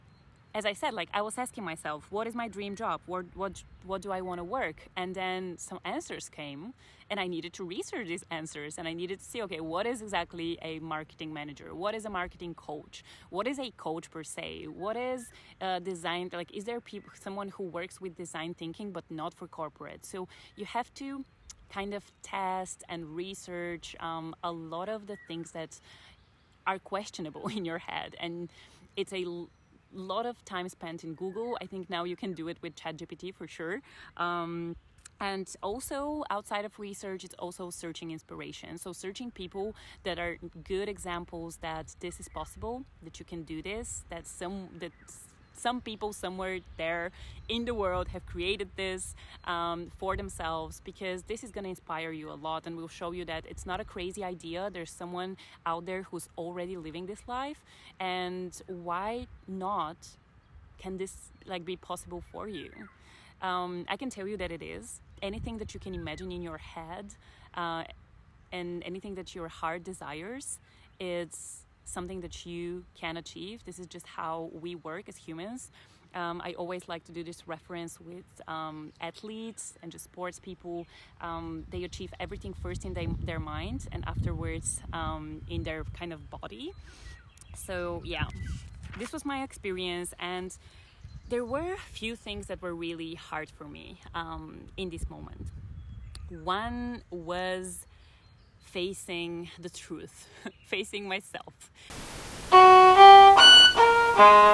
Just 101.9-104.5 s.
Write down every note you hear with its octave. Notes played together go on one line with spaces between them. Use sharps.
F#4
G4
F#6
A#4
G#3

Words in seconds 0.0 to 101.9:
as I said, like I was asking myself, what is my dream job? What what what do I want to work? And then some answers came, and I needed to research these answers, and I needed to see, okay, what is exactly a marketing manager? What is a marketing coach? What is a coach per se? What is uh, design? Like, is there people someone who works with design thinking but not for corporate? So you have to kind of test and research um, a lot of the things that are questionable in your head. And it's a l- lot of time spent in google. I think now you can do it with chatgpt for sure. Um, and also outside of research it's also searching inspiration. So searching people that are good examples that this is possible that you can do this that some that some people somewhere there in the world have created this um, for themselves because this is going to inspire you a lot and will show you that it's not a crazy idea. There's someone out there who's already living this life, and why not? Can this like be possible for you? Um, I can tell you that it is. Anything that you can imagine in your head, uh, and anything that your heart desires, it's something that you can achieve. This is just how we work as humans. Um, I always like to do this reference with um, athletes and just sports people. Um, they achieve everything first in they, their mind and afterwards um, in their kind of body. So, yeah, this was my experience, and there were a few things that were really hard for me um, in this moment. One was facing the truth, facing myself,